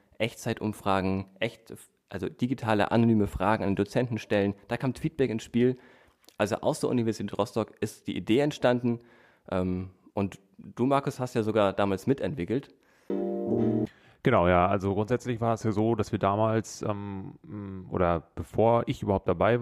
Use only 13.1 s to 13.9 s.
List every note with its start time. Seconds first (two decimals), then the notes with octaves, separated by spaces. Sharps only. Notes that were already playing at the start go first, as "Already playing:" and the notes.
Already playing: G3 D4 F4 A#4
13.46 A#2 A3 D#4 G4